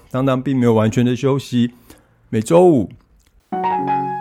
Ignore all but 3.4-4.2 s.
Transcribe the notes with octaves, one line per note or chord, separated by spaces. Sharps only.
F#3 F#5
A#5
G#5
C#3
G#5